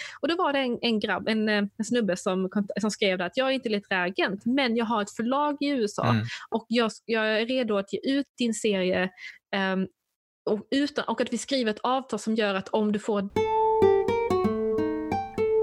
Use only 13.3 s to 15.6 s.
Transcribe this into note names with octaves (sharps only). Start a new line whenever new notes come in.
A4
G4
A#4
F#4
A3
D#4
G5
A4